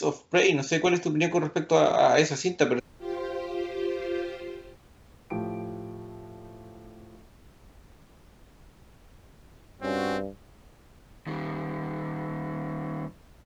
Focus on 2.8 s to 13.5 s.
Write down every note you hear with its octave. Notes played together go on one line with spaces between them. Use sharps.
F4 G4 C5
A2 F3 G4 D7
G2 C4 C#4 F#4
D#3 G3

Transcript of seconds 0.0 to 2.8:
of Prey, no sé cuál es tu opinión con respecto a, esa cinta, pero